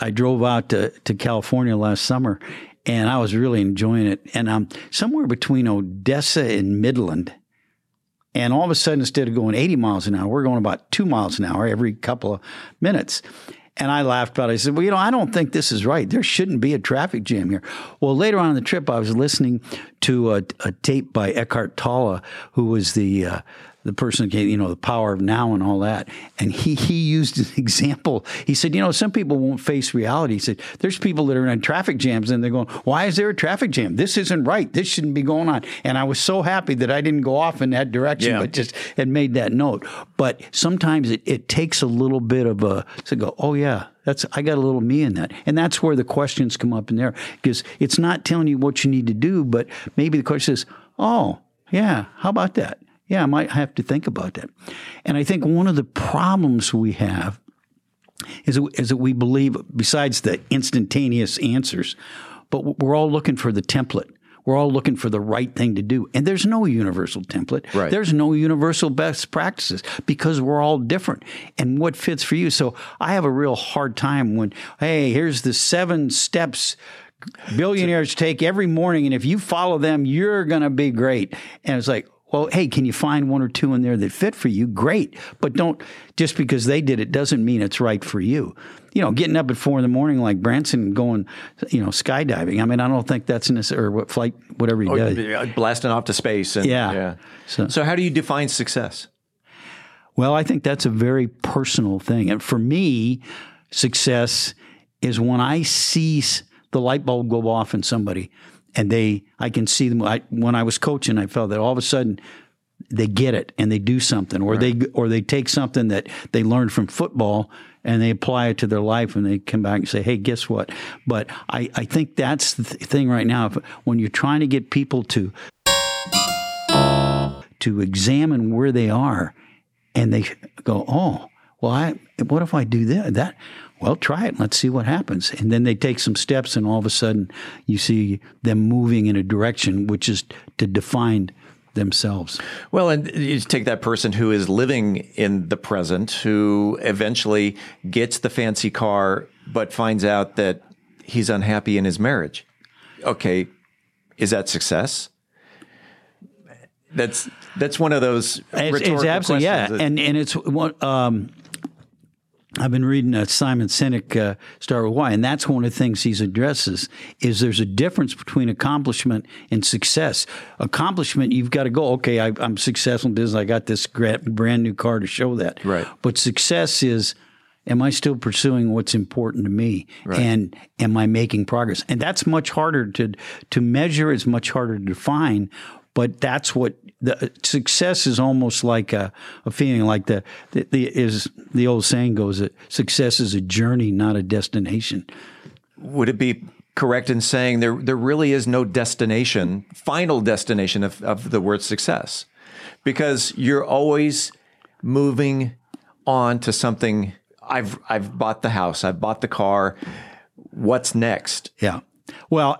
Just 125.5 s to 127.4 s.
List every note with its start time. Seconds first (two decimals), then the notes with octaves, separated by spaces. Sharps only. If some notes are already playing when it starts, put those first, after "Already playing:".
125.66 C#5 G5 A#5 C6 C#6
126.12 F5 B5 D6 D#6
126.28 F5
126.69 C#2 E4